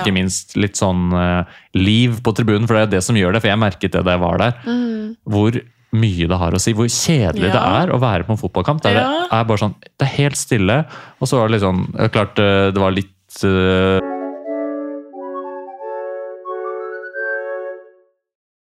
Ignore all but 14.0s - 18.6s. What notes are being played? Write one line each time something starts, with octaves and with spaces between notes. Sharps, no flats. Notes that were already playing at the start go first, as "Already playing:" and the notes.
Already playing: C#4 F#4 A4
F#5
E5
D5
D4 A4 C#5 E5
C#4 F#4 C#5 G5
B5
C#6
A5
A5
G5
F#4 A4 C#5 A5
F#4 A4 C#5 C#6
D6
E6
F#6
F#6
F#4 A4 C#5 G6